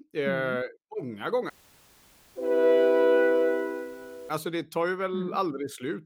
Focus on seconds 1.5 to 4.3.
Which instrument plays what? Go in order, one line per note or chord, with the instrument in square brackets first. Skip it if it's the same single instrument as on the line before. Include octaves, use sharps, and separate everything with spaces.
[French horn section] C4 E4 G4 B4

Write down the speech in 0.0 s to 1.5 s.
Eh, mm. många gånger.